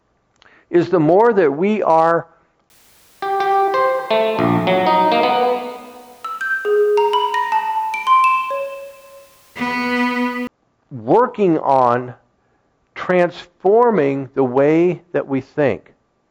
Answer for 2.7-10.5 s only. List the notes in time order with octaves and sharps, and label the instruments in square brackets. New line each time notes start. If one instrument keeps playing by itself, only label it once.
[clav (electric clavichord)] G4
G4
C5
A3
A#1
F#3
D#4
A#3
B3
[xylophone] E6
G6
G#4
A#5
B5
A#6
A5
D7
C6
E7
C#5
[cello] B3